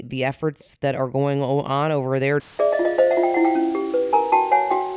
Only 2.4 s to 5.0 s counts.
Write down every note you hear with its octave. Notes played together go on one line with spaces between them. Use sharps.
G#4 D5 E5
D#5 F5
F4
D#5 F5
C5 D#5 F5
E5 F#5
F4
G5
E4 F#5
F5 G5
C#4
G4
B4
A#4 G#5 A#5
F#4 G5 A5
C#5 F#5 G#5
F#4 F5 G5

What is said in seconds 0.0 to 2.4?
the efforts that are going on over there